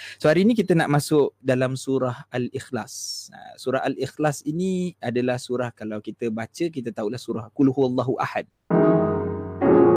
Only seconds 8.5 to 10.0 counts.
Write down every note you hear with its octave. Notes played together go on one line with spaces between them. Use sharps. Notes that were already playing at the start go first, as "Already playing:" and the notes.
F#2 D#3 G#3 D#4
A#2 F3 G#3 C#4 F#4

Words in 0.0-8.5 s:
So hari ni kita nak masuk dalam surah Al-Ikhlas. Uh, surah Al-Ikhlas ini adalah surah kalau kita baca kita tahulah surah Qul huwallahu ahad